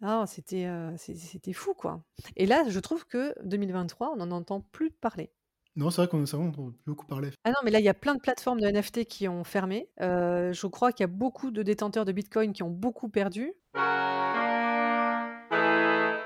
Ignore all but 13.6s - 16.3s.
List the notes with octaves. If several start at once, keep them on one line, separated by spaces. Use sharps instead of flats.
C#3 F#3 F#4 A#4
A#3 D4
E3 A3 D#4 E4 G#4